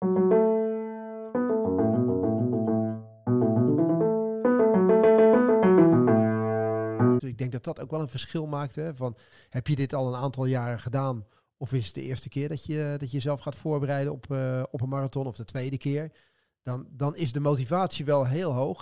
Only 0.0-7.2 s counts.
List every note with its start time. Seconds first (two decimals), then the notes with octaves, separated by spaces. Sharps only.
0.02 F#3
0.16 F#3
0.31 A3
1.35 B3
1.49 A3
1.64 F#2
1.78 A2
1.93 B2
2.08 F#2
2.23 A2
2.38 B2
2.53 A2
2.67 A2
3.27 B2
3.41 A2
3.56 B2
3.67 D3
3.78 E3
3.89 E3
4.01 A3
4.45 B3
4.59 A3
4.74 F#3
4.89 A3
5.03 A3
5.18 A3
5.33 B3
5.48 A3
5.63 F#3
5.78 E3
5.92 B2
6.07 A2
6.99 B2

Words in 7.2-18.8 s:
Dus ik denk dat dat ook wel een verschil maakt. Hè? Van, heb je dit al een aantal jaren gedaan? Of is het de eerste keer dat je, dat je jezelf gaat voorbereiden op, eh, op een marathon? Of de tweede keer? Dan, dan is de motivatie wel heel hoog.